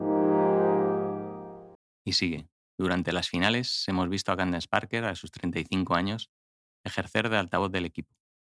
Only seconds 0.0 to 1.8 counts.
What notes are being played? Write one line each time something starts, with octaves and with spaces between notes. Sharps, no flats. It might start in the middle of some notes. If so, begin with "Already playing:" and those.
Already playing: G#2 F3 A#3 D#4 G4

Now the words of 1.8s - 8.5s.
Y sigue. Durante las finales hemos visto a Candace Parker, a sus 35 años, ejercer de altavoz del equipo.